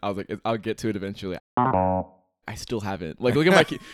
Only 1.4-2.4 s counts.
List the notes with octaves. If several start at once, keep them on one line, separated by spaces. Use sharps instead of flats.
B2
C3
F#2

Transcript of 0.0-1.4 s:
I was like, I'll get to it eventually.